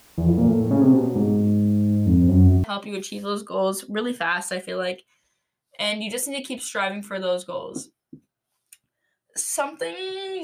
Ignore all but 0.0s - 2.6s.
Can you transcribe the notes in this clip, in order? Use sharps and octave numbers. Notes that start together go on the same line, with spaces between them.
E2
F2
A#2
A2
C#3
C3
B2
G#2
F2
F#2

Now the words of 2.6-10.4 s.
help you achieve those goals really fast, I feel like. And you just need to keep striving for those goals something